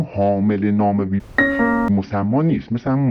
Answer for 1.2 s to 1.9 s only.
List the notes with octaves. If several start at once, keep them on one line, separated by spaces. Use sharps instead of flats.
C#4 A#6
A#3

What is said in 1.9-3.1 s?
مسما نیست مثل همون